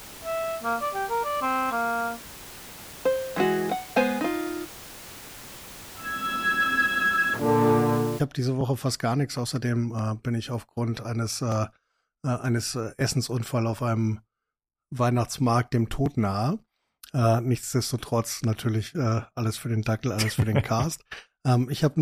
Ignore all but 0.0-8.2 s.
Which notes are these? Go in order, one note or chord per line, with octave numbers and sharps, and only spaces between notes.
E5
A#3
D5
G4
A#4
D5
C4
A#3
C5
E3 G#3 F#4
F#5
G#3 B3 C5 G#5
D#4 F4
E6 G#6
A#2 D3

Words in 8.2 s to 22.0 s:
hab diese Woche fast gar nichts. Außerdem äh, bin ich aufgrund eines, äh, äh eines äh, Essensunfall auf einem Weihnachtsmarkt dem Tod nahe. Äh, nichtsdestotrotz natürlich äh, alles für den Dackel, alles für den Cast. Ähm, ich habe